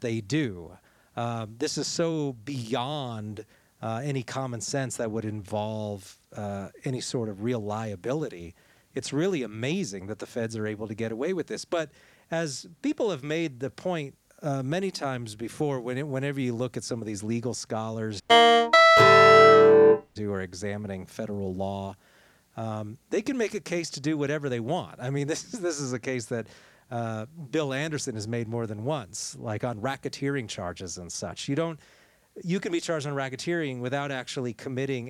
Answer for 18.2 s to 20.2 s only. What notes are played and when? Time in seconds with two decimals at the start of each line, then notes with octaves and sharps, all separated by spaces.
18.30 A#3 D#4
18.74 E5
18.97 A2 D3 G3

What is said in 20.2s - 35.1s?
who are examining federal law, um, they can make a case to do whatever they want. I mean, this is, this is a case that uh, Bill Anderson has made more than once, like on racketeering charges and such. You don't you can be charged on racketeering without actually committing